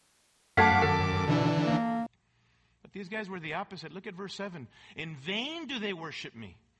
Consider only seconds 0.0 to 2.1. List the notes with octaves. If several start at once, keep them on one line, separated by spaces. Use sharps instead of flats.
F#2 A3 F5 F#5 A5 D6 G#6 B6
D#3 A4
B2 D3 E3 D4
A#3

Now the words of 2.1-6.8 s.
But these guys were the opposite. Look at verse 7. In vain do they worship me.